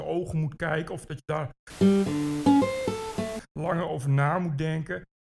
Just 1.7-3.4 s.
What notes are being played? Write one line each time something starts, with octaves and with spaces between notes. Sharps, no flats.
G3
D3
C#4
C5
A4
A3